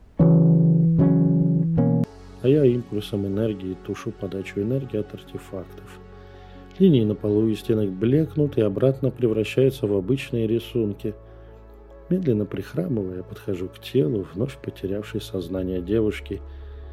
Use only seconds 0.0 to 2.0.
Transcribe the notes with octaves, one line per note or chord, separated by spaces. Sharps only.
C#3 E3 F#3 C#4
C#3 F#3 C#4
B2 A#3 C#4